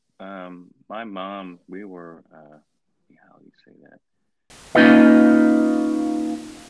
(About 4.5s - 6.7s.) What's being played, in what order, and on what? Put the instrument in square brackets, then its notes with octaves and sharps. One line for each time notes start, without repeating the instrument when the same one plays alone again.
[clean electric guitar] A#3 C#4 D#4 F4 B4 D#5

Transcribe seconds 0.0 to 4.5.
um, my mom, we were, uh, how do you say that?